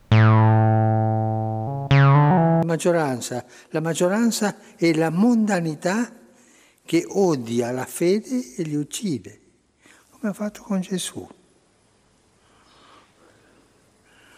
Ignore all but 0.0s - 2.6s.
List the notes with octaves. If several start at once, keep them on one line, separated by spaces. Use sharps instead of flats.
A2
C#3
C#3
D3
F#3
E3